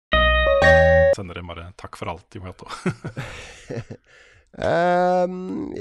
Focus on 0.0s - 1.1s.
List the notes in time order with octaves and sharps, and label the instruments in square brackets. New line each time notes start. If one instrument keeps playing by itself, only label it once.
[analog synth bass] B1 [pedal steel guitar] D#5
[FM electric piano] C#5
[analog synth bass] E2 [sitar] C#5 [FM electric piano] G5 A#6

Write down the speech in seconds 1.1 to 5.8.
sender de bare 'takk for alt', Jon Gato. um,